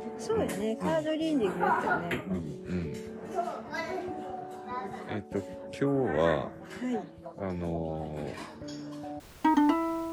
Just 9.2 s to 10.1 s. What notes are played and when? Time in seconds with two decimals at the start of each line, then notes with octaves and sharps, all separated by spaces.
9.44 D#4
9.57 D4
9.69 E4